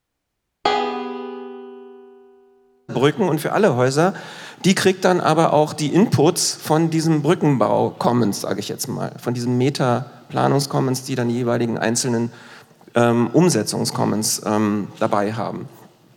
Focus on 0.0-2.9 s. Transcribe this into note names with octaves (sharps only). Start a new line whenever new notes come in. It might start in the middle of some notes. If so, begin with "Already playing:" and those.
B3 G4 G#4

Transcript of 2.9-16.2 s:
Brücken und für alle Häuser, die kriegt dann aber auch die Inputs von diesem Brückenbau-Commons, sage ich jetzt mal, von diesen Meta-Planungs-Commons, die dann die jeweiligen einzelnen ähm, Umsetzungs-Commons ähm, dabei haben.